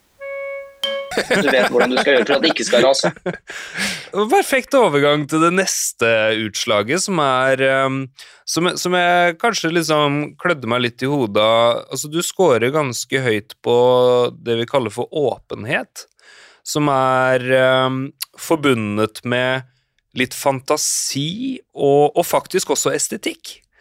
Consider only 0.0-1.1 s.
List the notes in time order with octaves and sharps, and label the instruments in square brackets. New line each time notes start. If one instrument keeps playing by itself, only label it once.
[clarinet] C#5
[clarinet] C#5 [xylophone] G7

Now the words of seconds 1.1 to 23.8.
Du vet hvordan du skal gjøre for at det ikke skal rase. Perfekt overgang til det neste utslaget, som er um, som, som, jeg kanskje liksom klødde meg litt i hodet Altså, du scorer ganske høyt på det vi kaller for åpenhet. som er um, forbundet med litt fantasi og, og, faktisk også estetikk.